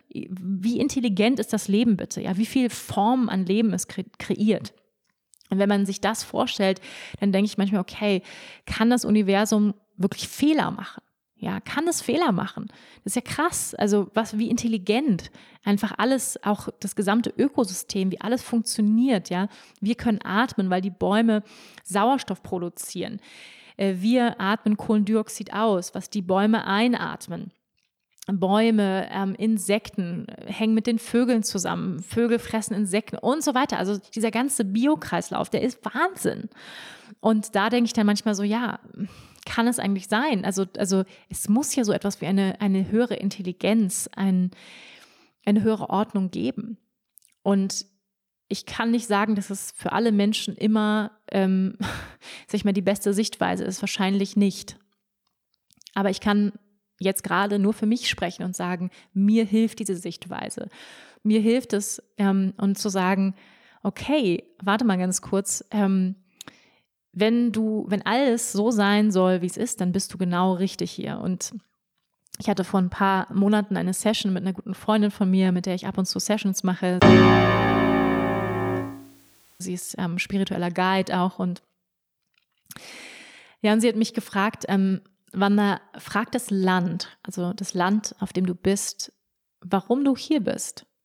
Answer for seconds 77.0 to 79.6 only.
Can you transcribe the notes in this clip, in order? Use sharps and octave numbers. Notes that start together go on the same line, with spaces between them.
A1 F#3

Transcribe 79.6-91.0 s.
Sie ist ähm, spiritueller Guide auch und ja, und sie hat mich gefragt, ähm, Wanda, frag das Land, also das Land, auf dem du bist, warum du hier bist.